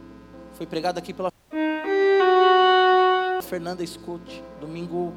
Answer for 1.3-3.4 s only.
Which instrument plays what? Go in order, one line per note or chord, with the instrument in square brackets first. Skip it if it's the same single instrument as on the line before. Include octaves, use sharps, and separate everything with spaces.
[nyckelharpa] D#4
G4
F#4